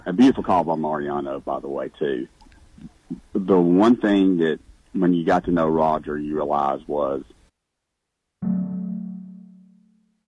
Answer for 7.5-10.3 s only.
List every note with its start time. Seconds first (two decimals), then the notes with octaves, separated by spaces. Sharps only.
8.42 F#3 A3